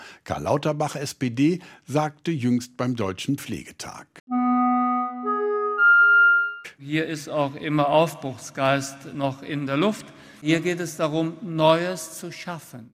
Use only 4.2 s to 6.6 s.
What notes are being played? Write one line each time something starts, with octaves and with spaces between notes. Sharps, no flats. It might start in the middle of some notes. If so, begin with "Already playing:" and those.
B3
G#4
F6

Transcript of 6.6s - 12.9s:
Hier ist auch immer Aufbruchsgeist noch in der Luft. Hier geht es darum, Neues zu schaffen.